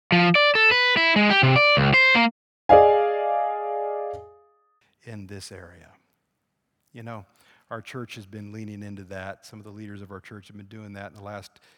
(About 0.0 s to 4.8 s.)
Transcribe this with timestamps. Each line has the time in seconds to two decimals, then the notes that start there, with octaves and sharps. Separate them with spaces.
0.12 F3
0.35 D5
0.55 A4
0.71 B4
0.97 E4
1.16 G#3
1.30 G4
1.43 C3
1.56 D5
1.77 C#2
1.94 C5
2.15 A#3
2.69 G#4 D5 D#5 F5 G#5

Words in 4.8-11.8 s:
in this area. You know, our church has been leaning into that. Some of the leaders of our church have been doing that in the last